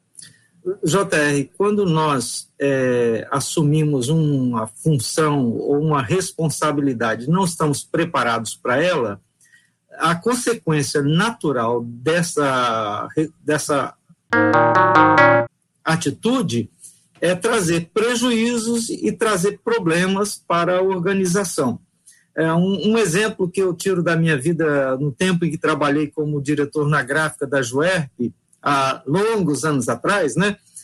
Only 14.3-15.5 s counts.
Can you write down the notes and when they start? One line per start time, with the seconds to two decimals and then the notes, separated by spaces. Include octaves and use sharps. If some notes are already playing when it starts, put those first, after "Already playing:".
14.33 G#2 A#3
14.53 A#2 D#3
14.75 A#2 F#3
14.95 G#2 D#3
15.17 A#2 C#4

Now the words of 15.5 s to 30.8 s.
atitude é trazer prejuízos e trazer problemas para a organização. É um, um, exemplo que eu tiro da minha vida no tempo em que trabalhei como diretor na gráfica da Juerp, há longos anos atrás, né?